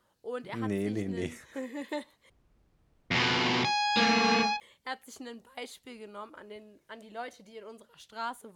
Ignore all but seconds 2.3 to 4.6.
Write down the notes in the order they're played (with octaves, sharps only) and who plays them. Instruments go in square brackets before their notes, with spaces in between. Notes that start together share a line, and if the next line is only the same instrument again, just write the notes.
[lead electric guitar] F2 B2
G#5
[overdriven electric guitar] A3 A#3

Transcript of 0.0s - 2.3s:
Und er hat, Nee, sich, nee, einen,